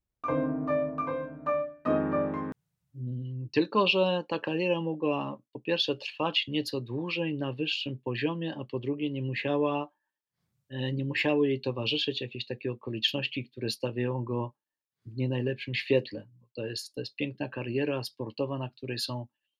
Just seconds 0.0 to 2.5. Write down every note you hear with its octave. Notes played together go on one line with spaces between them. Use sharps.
D6
D2 C3 D#3 C5 C6
D5 D6
D6
C5 C6
D5 D6
F2 D#3 G#3 C4 D#5 D#6
D5 D6
C6